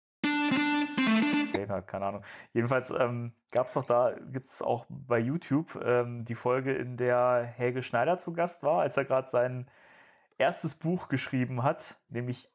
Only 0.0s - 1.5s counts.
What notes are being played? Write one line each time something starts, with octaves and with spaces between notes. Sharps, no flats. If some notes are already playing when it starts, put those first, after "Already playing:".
D4
C4
D4
C4
A3
D4
D4